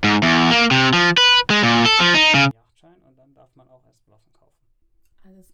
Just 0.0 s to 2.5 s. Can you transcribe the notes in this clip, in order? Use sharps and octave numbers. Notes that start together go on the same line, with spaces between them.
G#2
E2
A#3
C3
F3
B4
G#3
A#2
A4
F3
D#4
C#3